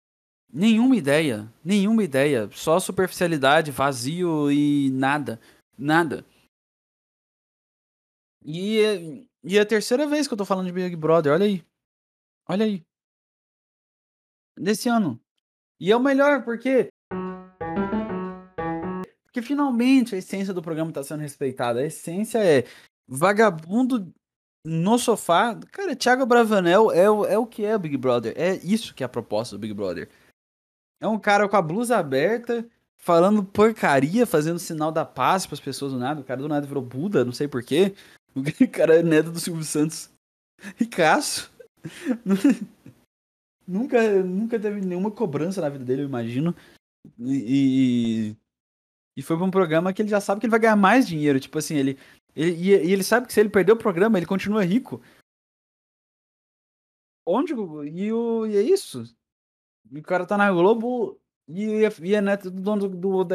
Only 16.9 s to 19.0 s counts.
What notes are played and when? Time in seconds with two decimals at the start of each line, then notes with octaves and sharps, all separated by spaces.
17.11 F#3
17.61 E3
17.76 G3
17.92 A3
18.09 F#3
18.58 E3
18.82 F#3